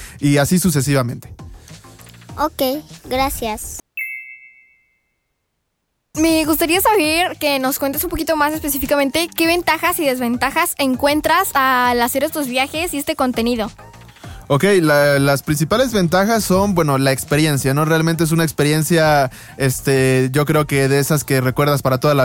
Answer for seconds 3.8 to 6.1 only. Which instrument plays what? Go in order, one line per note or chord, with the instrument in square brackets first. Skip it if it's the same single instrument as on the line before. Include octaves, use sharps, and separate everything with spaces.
[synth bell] C7 C#7 E7